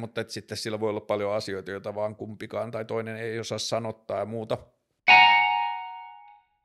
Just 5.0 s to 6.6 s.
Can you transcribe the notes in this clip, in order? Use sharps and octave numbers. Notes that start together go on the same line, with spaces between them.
F#5 G#5 A#5